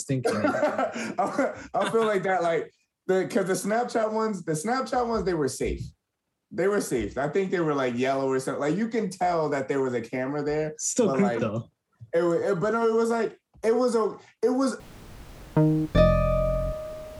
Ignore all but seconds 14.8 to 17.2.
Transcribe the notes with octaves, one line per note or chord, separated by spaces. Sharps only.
D#3
F1 D5 D#5